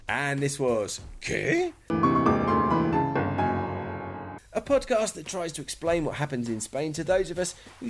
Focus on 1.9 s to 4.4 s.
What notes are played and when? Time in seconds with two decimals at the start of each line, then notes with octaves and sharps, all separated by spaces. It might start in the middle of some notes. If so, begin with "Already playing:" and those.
Already playing: E1 D2 E3 D6
2.03 C3 C#6
2.15 C#6
2.26 E1 D6
2.48 D2 C6
2.70 E3 B5
2.93 C#3 A5
3.16 G1
3.38 F#2 G#5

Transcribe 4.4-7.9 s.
A podcast that tries to explain what happens in Spain to those of us who